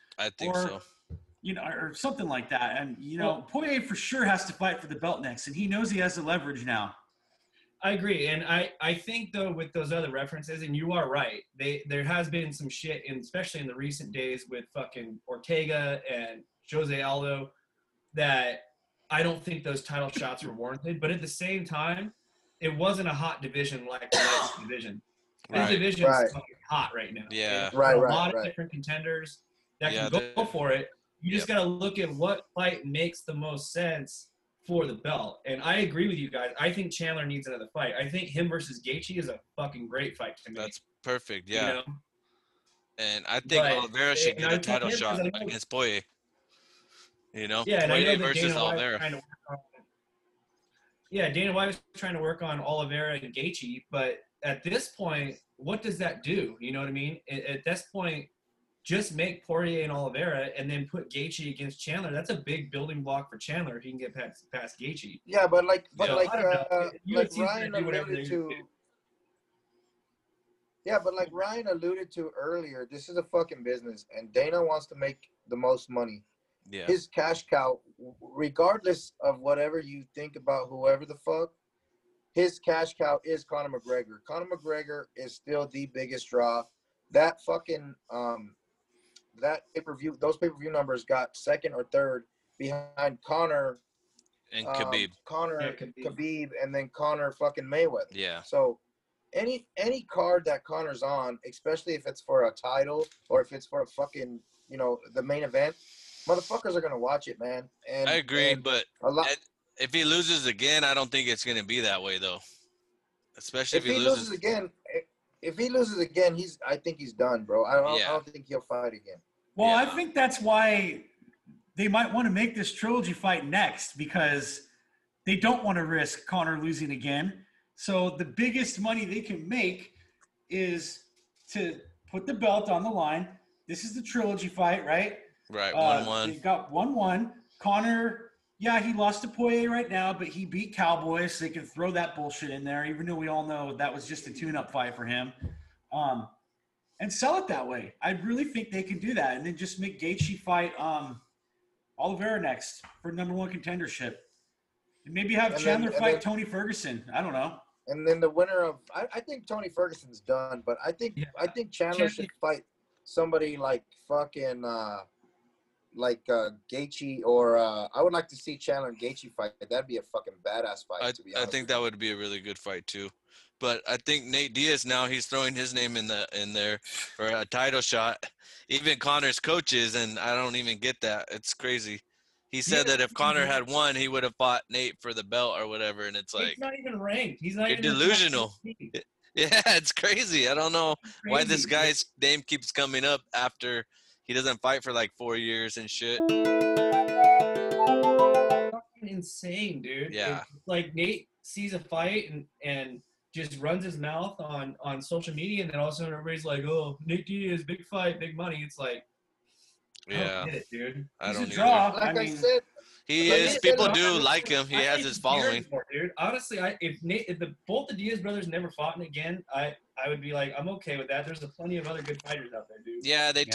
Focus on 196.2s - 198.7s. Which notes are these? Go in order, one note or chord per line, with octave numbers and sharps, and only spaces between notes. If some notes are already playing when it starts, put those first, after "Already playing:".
Already playing: E4
A3
B4
B4
A3
A3 G5
B4
F#5
B4
A3
G4
G4
A5
C4 G5
C4 A5
A3 B5
B4 G5
A3 G5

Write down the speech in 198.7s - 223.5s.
fucking insane, dude. Yeah. It's like Nate sees a fight and and just runs his mouth on on social media, and then all of a sudden everybody's like, "Oh, Nate Diaz, big fight, big money." It's like, I Yeah, don't get it, dude. I He's don't a either. draw. Like I, I mean, said, He Like is. People said, do I- like him. He I has his scared following. anymore, dude. Honestly, I if Nate if the both the Diaz brothers never fought again, I I would be like, I'm okay with that. There's a plenty of other good fighters out there, dude. Yeah, they Yeah.